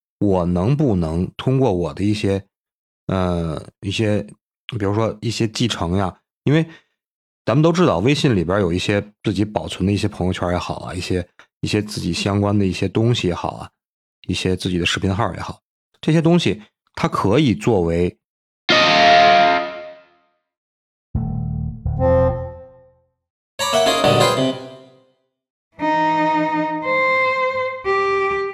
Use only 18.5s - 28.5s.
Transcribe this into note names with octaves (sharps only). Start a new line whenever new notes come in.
F4 D#5
D#1 A3
D1
E1 F3 C4
C#5 A#5 B5 D6
A#3 E5 F#5
C#4 D#4 F4 G#4 A#4
G2 A#2 D3 F#3 G#3
F4 G#4 B4 C5 F5 G5
C3
E3 D#4
C5
G4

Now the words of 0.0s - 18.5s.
我能不能通过我的一些呃一些，比如说一些继承呀？因为咱们都知道，微信里边有一些自己保存的一些朋友圈也好啊，一些一些自己相关的一些东西也好啊，一些自己的视频号也好，这些东西它可以作为